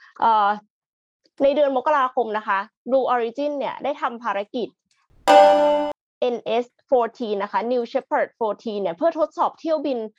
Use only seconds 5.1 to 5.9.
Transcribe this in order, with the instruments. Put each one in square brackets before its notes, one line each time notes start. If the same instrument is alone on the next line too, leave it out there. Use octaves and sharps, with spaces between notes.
[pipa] G3 D4